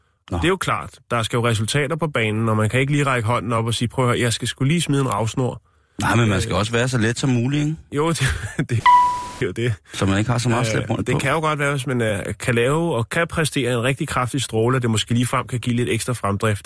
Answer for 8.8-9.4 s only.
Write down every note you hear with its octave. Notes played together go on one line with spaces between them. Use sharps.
B5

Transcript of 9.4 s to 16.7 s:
er jo det. Så man ikke har så meget Øh, slæb rundt det på. kan jo godt være, hvis man uh, kan lave og kan præstere en rigtig kraftig stråle, det måske lige frem kan give lidt ekstra fremdrift.